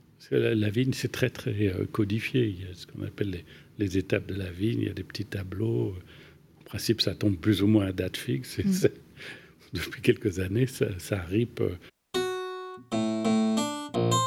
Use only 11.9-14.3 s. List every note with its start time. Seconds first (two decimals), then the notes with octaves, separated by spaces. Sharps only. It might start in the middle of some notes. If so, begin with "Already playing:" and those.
12.15 F#4
12.92 A2
13.25 A2
13.57 D4
13.94 A#1
14.12 C5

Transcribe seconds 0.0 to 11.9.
la, vigne, c'est très, très euh, codifié. Il y a ce qu'on appelle les, étapes de la vigne. Il y a des petits tableaux. En principe, ça tombe plus ou moins à date fixe. Mm. depuis quelques années, ça, arrive, euh,